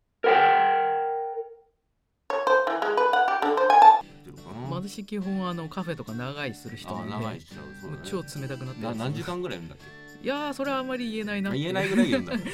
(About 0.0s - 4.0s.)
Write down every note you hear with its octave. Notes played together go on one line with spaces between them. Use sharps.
A#4 F#5 G5
C#5
C5
E3
G#3
B4
F#5
G4
D3
C5
G#5
A5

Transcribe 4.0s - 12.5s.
てるかな。私基本あのカフェとか長いする人あなんで長いしちゃう。そうだね。超冷たくなってなる何時間ぐらいいるんだっいやーそれはあんまり言えないな言えないぐらいいるんだ。